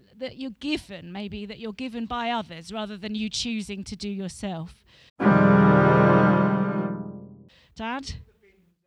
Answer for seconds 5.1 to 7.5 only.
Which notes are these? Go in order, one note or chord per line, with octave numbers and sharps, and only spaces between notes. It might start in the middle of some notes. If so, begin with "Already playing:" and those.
F#2 C3 D#3 F3 G3 G#3